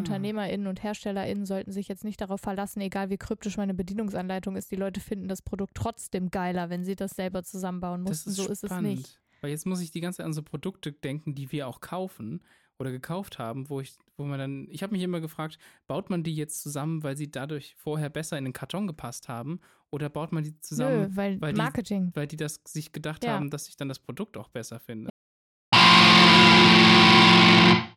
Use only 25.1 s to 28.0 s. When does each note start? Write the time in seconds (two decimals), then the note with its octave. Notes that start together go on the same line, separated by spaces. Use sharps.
25.74 A2 F3